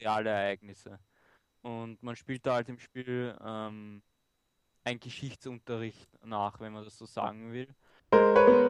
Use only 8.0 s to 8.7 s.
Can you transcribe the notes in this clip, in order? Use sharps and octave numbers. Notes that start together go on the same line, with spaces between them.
G#3 A#4 C5
B4 C#5
B3